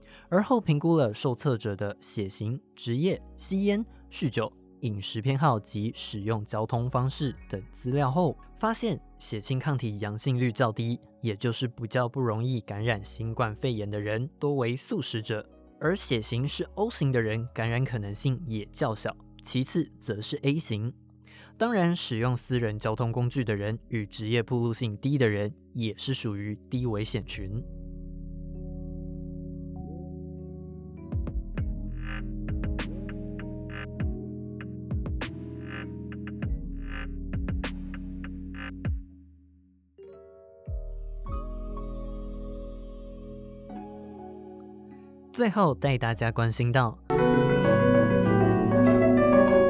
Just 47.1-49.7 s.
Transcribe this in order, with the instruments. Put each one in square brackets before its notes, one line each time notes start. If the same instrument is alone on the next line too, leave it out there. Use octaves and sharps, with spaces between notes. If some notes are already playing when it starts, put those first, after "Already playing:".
Already playing: [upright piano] C#3 E3 E4 [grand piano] F#4 A4
[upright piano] B3 [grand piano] B4
[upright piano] C#3 [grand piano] B4
[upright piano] F#3 [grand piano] B4
[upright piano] A2 [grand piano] C#5
[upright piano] B3 [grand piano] B4
[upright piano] A2 [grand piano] C#5
[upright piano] F#3 [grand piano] B4
[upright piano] A2 [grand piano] G4
[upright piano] E4 [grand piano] F#4
[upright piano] A2
[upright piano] B3 [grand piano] C#5
[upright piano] F#4 [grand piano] E5
[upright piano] B3 [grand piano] E5
[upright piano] B3 [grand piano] D5
[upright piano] G3 [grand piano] C#5
[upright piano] F#4 [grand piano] C#5